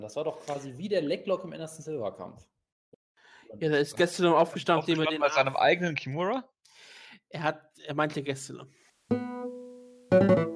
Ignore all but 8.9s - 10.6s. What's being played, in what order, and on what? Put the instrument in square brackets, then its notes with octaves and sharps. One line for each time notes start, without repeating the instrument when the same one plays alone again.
[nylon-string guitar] B3
F#3
G3
F#3
E3